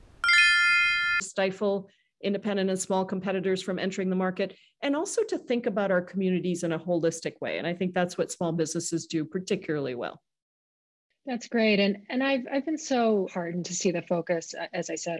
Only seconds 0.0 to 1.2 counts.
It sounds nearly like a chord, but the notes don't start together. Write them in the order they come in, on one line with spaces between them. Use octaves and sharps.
F6 C7 A6 D#7